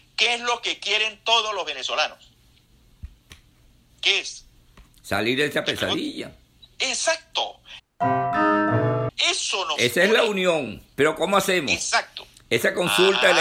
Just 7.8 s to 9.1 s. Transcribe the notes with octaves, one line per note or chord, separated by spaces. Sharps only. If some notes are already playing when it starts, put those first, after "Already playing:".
C3 F5 B5
G#3 D#4 E6 A6
B2 D3 E5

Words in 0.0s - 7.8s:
¿Qué es lo que quieren todos los venezolanos? ¿Qué es? Salir de esa pesadilla. Exacto.